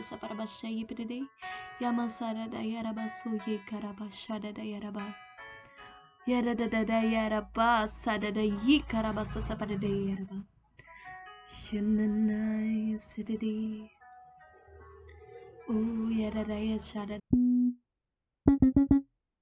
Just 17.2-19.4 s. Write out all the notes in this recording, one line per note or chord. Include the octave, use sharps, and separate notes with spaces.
B3
C#4
C4
C#4
C#4